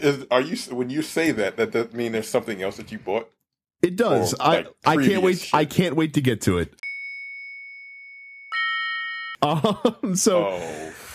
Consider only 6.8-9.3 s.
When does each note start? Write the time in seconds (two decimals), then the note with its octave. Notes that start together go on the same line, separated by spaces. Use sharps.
6.83 C#7
8.52 E6 A#6 C#7 G7